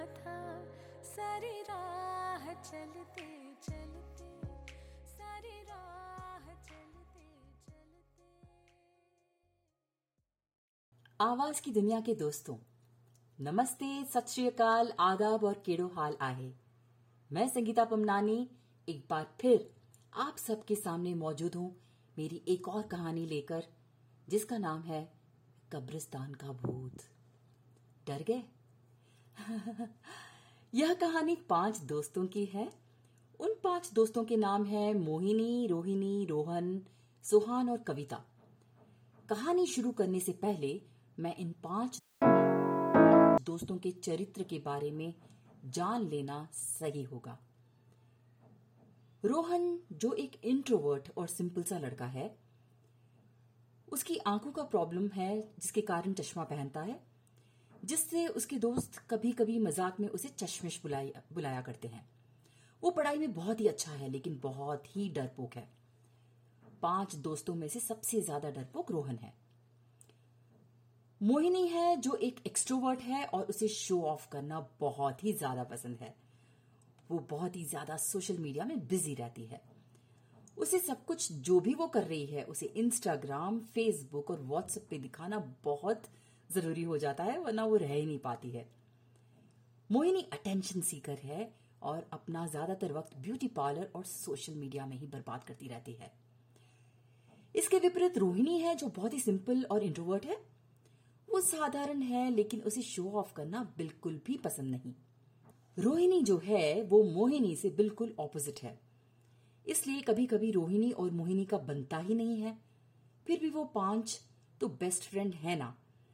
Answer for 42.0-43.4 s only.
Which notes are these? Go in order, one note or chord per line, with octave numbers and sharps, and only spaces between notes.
C#3 F#3 A#3 C#4 E4
A1 A2 E3 A3 C#4 D#4
E4